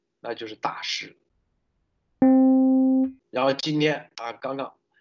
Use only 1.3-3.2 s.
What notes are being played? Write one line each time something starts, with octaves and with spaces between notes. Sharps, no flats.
C4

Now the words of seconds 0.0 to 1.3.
那就是大事。